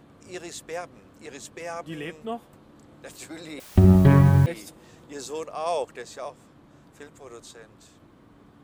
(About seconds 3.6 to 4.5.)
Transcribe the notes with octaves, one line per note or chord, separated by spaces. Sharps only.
F#2
C#3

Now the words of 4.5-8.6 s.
Echt? Ihr Sohn auch, der ist ja auch Filmproduzent.